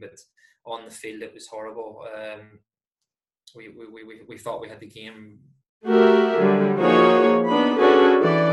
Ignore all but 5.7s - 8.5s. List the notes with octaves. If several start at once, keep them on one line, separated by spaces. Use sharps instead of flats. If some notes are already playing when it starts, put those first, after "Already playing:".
A3 F#4 G4 A#4 E5
D3 F#3 G3
F3 A#3 D#4 F#4 G#4 C#5
B3 D4 D#4 B5
C#4 D4 F#4 G#4 A4 B4
E3 A4 D5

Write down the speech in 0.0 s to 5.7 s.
But on the field, it was horrible. Um, we, we, we, we thought we had the game